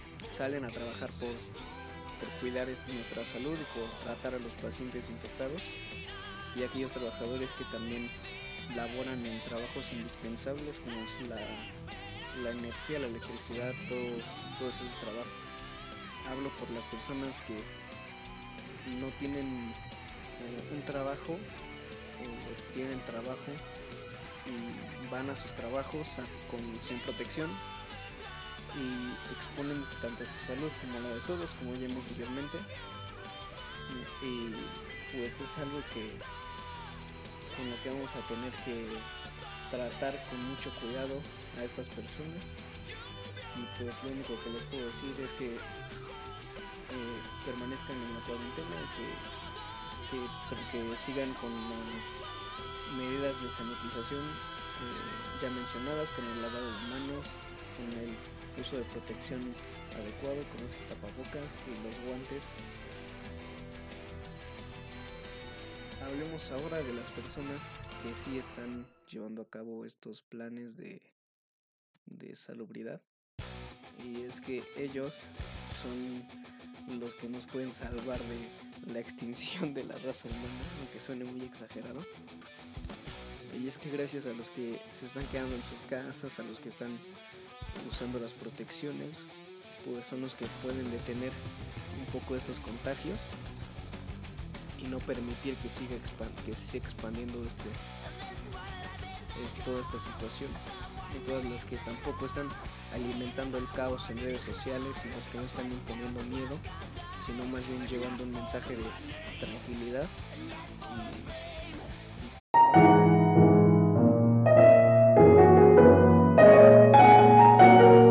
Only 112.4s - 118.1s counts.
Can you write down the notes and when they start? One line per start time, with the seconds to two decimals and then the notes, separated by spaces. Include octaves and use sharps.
112.54 A#5
112.74 G#2 E3 G#3 F#5
113.36 G#2 E3 G#3
113.95 A#2 A#3
114.46 D#5
114.56 A#2 A#3 E5
115.16 F#2 E3 A#3 G#4
115.38 F#4
115.57 G#4
115.77 F#2 E3 A#3 B4
116.38 A#2 G#3 D#5
116.46 C#5
116.53 D#5
116.94 G#5
116.99 A#2 G#3 F#5
117.19 G#5
117.39 A#5
117.59 A#2 F#3 A#3 F#5
117.79 A#4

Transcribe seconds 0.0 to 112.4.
salen a trabajar por, por cuidar nuestra salud y por tratar a los pacientes infectados, y aquellos trabajadores que también laboran en trabajos indispensables como es la, la energía, la electricidad, todo, todos esos trabajos. Hablo por las personas que no tienen eh, un trabajo o tienen trabajo van a sus trabajos con, sin protección y exponen tanto su salud como la de todos, como ya vimos anteriormente. Y pues es algo que con lo que vamos a tener que tratar con mucho cuidado a estas personas. Y pues lo único que les puedo decir es que eh, permanezcan en la cuarentena y que que, sigan con las medidas de sanitización eh, ya mencionadas, con el lavado de manos, con el uso de protección adecuado, con los tapabocas y los guantes. Hablemos ahora de las personas que sí están llevando a cabo estos planes de, de salubridad. Y es que ellos son los que nos pueden salvar de la extinción de la raza humana, aunque suene muy exagerado. Y es que gracias a los que se están quedando en sus casas, a los que están usando las protecciones, pues son los que pueden detener un poco estos contagios y no permitir que siga que se siga expandiendo este es toda esta situación y todas las que tampoco están alimentando el caos en redes sociales y los que no están imponiendo miedo sino más bien llevando un mensaje de tranquilidad y,